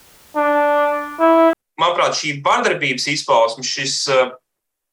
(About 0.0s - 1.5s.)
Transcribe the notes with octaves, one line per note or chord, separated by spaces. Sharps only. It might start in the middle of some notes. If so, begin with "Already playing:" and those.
D4
E4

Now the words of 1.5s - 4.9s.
manuprāt, šī vardarbības izpausme, šis, eh,